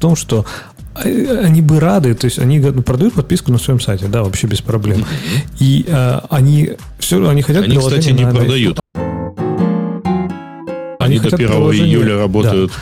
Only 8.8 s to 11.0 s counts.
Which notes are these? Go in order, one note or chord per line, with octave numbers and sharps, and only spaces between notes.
E2 G#2 C4 A4
A2 C3 D#3 E3 F#4
F3 G#3 A#3 C#4 D4
E2 F#3 F4 F5 G5 G#5
C#4 E4
C#4 C5